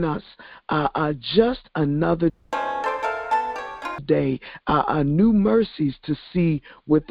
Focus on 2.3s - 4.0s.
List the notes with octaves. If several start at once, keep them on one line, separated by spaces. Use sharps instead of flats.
B2 F3 A3 C#4
A4 C5 D5
A4 A#4 E5 F5
B3 A4 A5
G4 C#5
C#4 D#4 F4